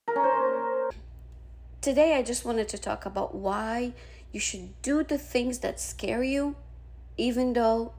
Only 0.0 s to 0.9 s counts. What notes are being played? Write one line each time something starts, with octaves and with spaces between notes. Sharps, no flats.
A#4
C#4
C5